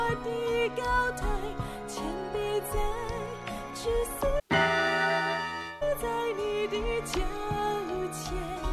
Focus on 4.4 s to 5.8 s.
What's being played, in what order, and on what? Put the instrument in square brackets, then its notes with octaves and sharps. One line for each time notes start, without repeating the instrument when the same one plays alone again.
[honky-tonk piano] E2 C7 F#7 [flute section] G4 E5 F#6 [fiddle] D5 A#5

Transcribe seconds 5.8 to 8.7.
在你的脚前，